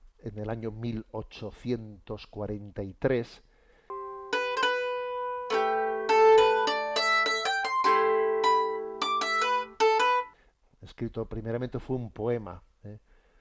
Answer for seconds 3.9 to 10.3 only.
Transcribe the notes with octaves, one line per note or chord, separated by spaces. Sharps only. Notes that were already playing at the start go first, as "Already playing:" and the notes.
Already playing: G4 C5
B4
C5
B4
A3 D4 G4
A4
B4
D5
E5
E5
G5
C6
A3 E4 G4 C6
B5
D6
E5
B4
A4
B4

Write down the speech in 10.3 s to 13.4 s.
Escrito primeramente fue un poema, ¿eh?